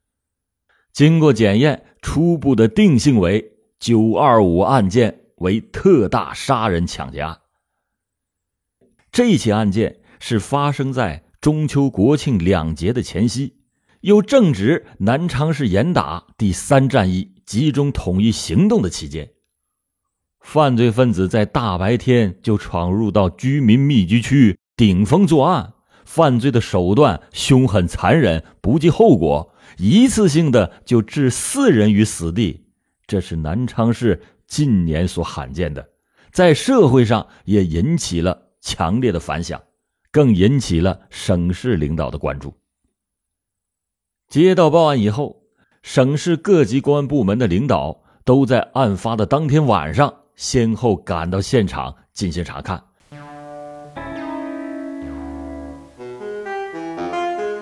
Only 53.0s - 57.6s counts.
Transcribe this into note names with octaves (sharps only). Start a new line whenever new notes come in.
D3
D#1 C#4 E4 A4
D#4
D2
B2
G#3
G4
E3
F2
F4
G#3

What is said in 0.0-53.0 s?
经过检验，初步的定性为“九二五”案件为特大杀人抢劫案。这起案件是发生在中秋国庆两节的前夕，又正值南昌市严打第三战役集中统一行动的期间。犯罪分子在大白天就闯入到居民密集区顶风作案。犯罪的手段凶狠残忍，不计后果，一次性的就置四人于死地，这是南昌市近年所罕见的，在社会上也引起了强烈的反响，更引起了省市领导的关注。接到报案以后，省市各级公安部门的领导都在案发的当天晚上先后赶到现场进行查看，